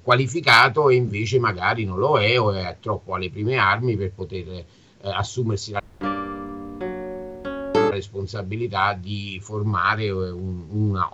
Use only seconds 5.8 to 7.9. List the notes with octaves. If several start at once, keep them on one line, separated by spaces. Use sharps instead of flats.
G2 A#3 D5
F#3
C#4
G2 A#2 G#4 A4